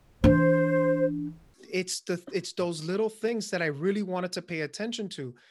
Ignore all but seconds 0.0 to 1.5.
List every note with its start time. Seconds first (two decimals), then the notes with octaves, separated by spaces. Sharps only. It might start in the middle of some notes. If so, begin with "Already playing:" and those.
0.24 E3 D4 C5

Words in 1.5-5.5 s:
it's the it's those little things that I really wanted to pay attention to.